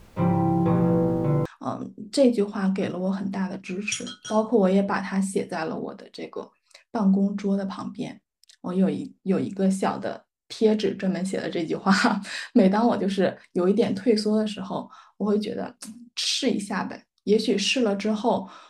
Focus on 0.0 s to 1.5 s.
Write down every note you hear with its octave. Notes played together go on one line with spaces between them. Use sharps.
G#2 C#3 F3 G3 C4 E4
A1 B2 G#4 A5
D3 F4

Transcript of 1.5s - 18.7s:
嗯，这句话给了我很大的支持。包括我也把它写在了我的这个办公桌的旁边。我有一有一个小的贴纸，专门写了这句话。每当我就是有一点退缩的时候，我会觉得试一下呗，也许试了之后